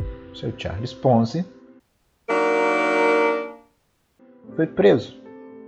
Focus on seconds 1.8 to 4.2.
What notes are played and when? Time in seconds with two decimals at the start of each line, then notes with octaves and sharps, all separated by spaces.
2.29 F#3 A#3 D4 D#4 A#4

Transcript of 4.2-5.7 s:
foi preso.